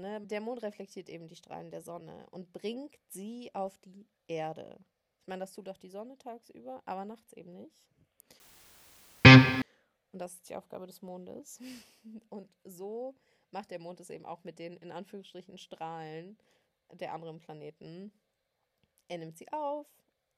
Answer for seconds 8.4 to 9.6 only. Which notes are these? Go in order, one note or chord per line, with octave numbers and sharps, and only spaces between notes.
C3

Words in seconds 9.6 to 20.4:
Und das ist die Aufgabe des Mondes. Und so macht der Mond es eben auch mit den in Anführungsstrichen Strahlen der anderen Planeten. Er nimmt sie auf